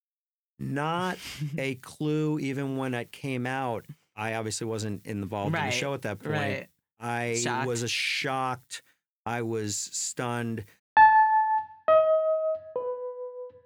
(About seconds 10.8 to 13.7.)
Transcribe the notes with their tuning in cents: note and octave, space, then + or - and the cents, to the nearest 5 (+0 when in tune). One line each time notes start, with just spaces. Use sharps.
A5 -15
D#5 +30
B4 +10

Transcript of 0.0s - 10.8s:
Not a clue. Even when it came out, I obviously wasn't involved in Right, the show at that point. Right. I Shocked. was shocked. I was stunned.